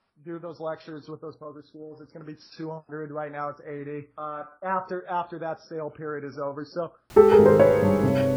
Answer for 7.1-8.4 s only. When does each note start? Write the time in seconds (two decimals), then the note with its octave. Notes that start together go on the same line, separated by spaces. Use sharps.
7.16 G#3 G4 A4
7.31 G#4 A#4
7.38 G#1
7.46 A#4 C5
7.60 G#3 B4 C#5
7.82 G2
8.03 C3